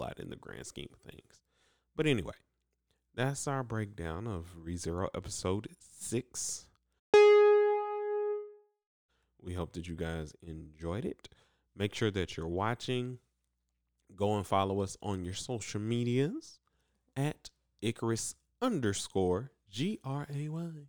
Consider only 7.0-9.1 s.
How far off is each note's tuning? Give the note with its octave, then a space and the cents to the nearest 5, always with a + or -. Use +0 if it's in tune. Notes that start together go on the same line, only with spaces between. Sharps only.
G#4 +5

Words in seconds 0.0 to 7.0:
lot in the grand scheme of things But anyway, that's our breakdown of ReZero episode six.